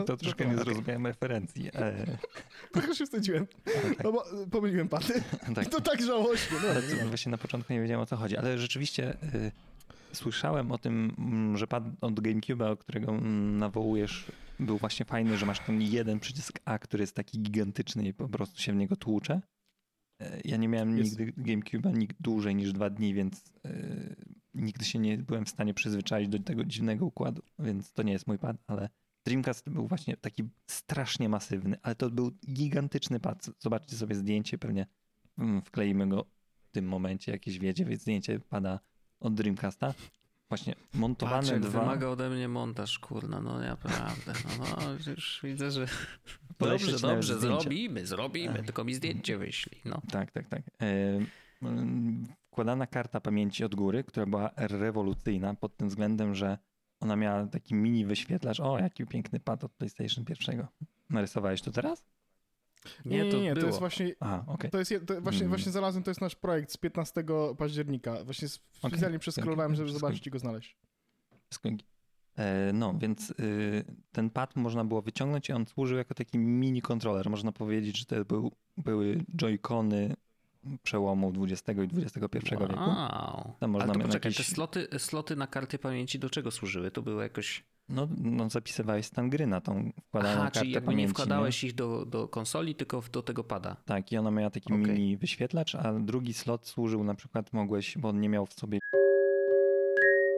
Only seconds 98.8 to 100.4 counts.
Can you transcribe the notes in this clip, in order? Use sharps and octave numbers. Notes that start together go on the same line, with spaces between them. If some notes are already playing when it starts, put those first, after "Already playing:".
Already playing: G#6
G4 C#5
G4 C#5
G#6
G4 C#5 A#6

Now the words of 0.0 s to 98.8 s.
To troszkę nie zrozumiałem referencji. E... trochę się wstydziłem, tak. no bo pomyliłem paty. tak. I to tak żałośnie. No. Ale to właśnie na początku nie wiedziałem o co chodzi, ale rzeczywiście y, słyszałem o tym, mm, że pad od GameCube'a, którego mm, nawołujesz, był właśnie fajny, że masz ten jeden przycisk A, który jest taki gigantyczny i po prostu się w niego tłucze. E, ja nie miałem jest. nigdy GameCube'a dłużej niż dwa dni, więc yy, nigdy się nie byłem w stanie przyzwyczaić do tego dziwnego układu, więc to nie jest mój pad, ale Dreamcast był właśnie taki strasznie masywny, ale to był gigantyczny pad. Zobaczcie sobie zdjęcie, pewnie mm, wkleimy go w tym momencie, jakieś wiedzie, zdjęcie pada od Dreamcasta. Właśnie montowane Patrz, dwa... wymaga ode mnie montaż, kurna, no naprawdę. No, no już widzę, że dobrze, dobrze, zrobimy, zrobimy, tylko mi zdjęcie wyślij. No. Tak, tak, tak. E, wkładana karta pamięci od góry, która była rewolucyjna pod tym względem, że ona miała taki mini wyświetlacz. O, jaki piękny pad od PlayStation pierwszego. Narysowałeś to teraz? Nie, nie, nie, to, to jest właśnie, Aha, okay. to jest, to właśnie, mm. właśnie znalazłem, to jest nasz projekt z 15 października. Właśnie specjalnie okay. przeskrolowałem, żeby zobaczyć i go znaleźć. E, no, więc y, ten pad można było wyciągnąć i on służył jako taki mini kontroler. Można powiedzieć, że to był, były joycony przełomu XX i XXI wow. wieku. Tam można Ale to poczekaj, jakieś... te sloty, sloty na karty pamięci do czego służyły? To były jakoś... No, no zapisywałeś stan gry na tą wkładaną Aha, kartę czyli jakby pamięci, nie wkładałeś nie? ich do, do konsoli, tylko do tego pada. Tak, i ona miała taki okay. mini wyświetlacz, a drugi slot służył na przykład, mogłeś, bo on nie miał w sobie